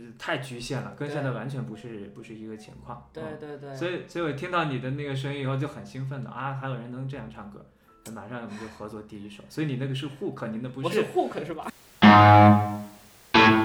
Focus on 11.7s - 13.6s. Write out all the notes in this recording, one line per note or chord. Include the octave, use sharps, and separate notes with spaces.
G#2
A2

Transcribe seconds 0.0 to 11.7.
太局限了，跟现在完全不是不是一个情况。对对对。所以，所以我听到你的那个声音以后就很兴奋的啊，还有人能这样唱歌。马上我们就合作第一首，所以你那个是 hook，你那不是 hook 是吧？